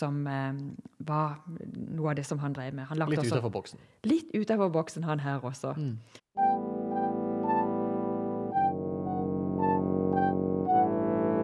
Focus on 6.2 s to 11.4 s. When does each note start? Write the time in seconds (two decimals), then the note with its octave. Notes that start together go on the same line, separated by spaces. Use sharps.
6.38 A1 A2 G3 B3 G5
6.91 G5
7.45 A5
8.52 F#1 F#2 D#3 G5
9.06 F#5
9.59 A5
10.13 G5
10.66 A1 G2 E3 A3 F#5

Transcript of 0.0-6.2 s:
som eh, var noe av det som han drev med. Han Litt utafor boksen. Litt utenfor boksen, han her også.